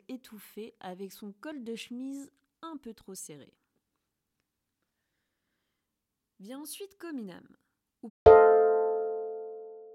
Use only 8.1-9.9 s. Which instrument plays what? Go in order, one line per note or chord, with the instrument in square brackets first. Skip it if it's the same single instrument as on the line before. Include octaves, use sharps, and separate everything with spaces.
[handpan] A4 C5 D#5 F5